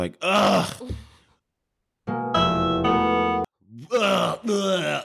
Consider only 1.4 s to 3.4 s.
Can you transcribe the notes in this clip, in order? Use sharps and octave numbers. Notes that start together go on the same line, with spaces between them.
B2 G#3 A#3
F1 E2 E5
A3 B3 F#4 A#4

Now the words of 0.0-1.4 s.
like, ugh.